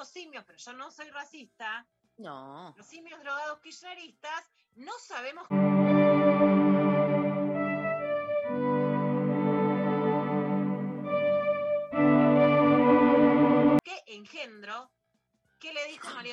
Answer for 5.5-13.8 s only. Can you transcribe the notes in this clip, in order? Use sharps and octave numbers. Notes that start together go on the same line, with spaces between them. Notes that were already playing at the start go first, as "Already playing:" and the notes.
Already playing: D3 G3 D4
D5
D5
E5
D5
D3 G3 B3 B4
A4
D5
D3 B3 D4 E5
D5
B4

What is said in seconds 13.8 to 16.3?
qué engendro, ¿Qué le dijo María